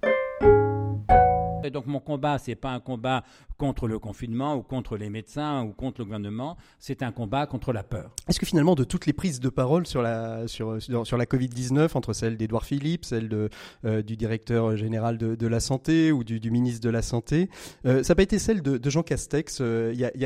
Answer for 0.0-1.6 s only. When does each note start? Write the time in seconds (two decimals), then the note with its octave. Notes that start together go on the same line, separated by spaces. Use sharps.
0.03 C5 D5
0.41 D#2 G#2 C#4 G#4
1.09 A1 E2 B4 C#5 F#5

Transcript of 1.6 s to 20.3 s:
Et donc mon combat, c'est pas un combat contre le confinement ou contre les médecins ou contre le gouvernement. C'est un combat contre la peur. Est-ce que finalement, de toutes les prises de parole sur la sur sur, la Covid 19, entre celle d'Edouard Philippe, celle de euh, du directeur général de, de, la santé ou du, du ministre de la santé, euh, ça n'a pas été celle de, de Jean Castex euh, y a, il y